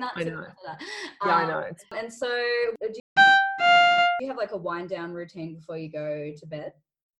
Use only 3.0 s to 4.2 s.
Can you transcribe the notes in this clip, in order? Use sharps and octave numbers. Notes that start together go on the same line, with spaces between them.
G5
F5